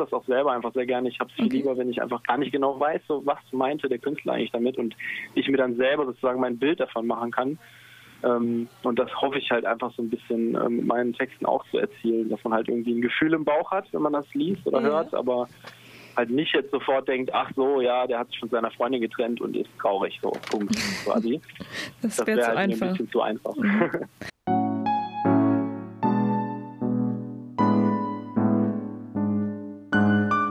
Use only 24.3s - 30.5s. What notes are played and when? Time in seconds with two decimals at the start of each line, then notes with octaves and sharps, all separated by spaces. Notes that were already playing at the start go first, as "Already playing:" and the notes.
24.47 A2 F#3 A3 C#4 F#5
24.86 G#5
25.25 A2 F#3 A3 C#4
26.03 B2 G#3 B3 D4 A5
26.81 B2 G#3 B3 D4
27.58 A2 G#3 B3 D4 B5
28.36 A2 G#3 B3 D4
29.15 G#2 G#3 D4
29.92 G#2 G#3 D4 F#6
30.31 D6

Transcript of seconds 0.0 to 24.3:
das auch selber einfach sehr gerne. Ich habe es viel okay. lieber, wenn ich einfach gar nicht genau weiß, so, was meinte der Künstler eigentlich damit und ich mir dann selber sozusagen mein Bild davon machen kann. Ähm, und das hoffe ich halt einfach so ein bisschen ähm, mit meinen Texten auch zu erzielen, dass man halt irgendwie ein Gefühl im Bauch hat, wenn man das liest oder ja. hört, aber halt nicht jetzt sofort denkt, ach so, ja, der hat sich von seiner Freundin getrennt und ist traurig, so, Punkt, quasi. Das, das wäre wär halt einfach. ein bisschen zu einfach. Mhm.